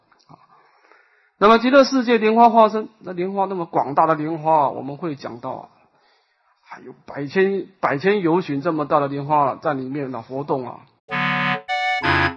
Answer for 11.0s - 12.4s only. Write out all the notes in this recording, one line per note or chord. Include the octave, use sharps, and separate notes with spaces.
D3 F#3 B3
D5 F#5
F2 C#3 D4 E4 F4 G#6